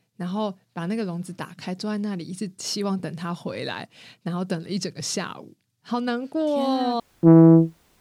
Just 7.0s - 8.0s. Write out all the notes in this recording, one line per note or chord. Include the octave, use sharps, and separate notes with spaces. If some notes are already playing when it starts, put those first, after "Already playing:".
E3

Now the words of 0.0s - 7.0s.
然后把那个笼子打开，坐在那里，一直希望等她回来，然后等了一整个下午，好难过哦。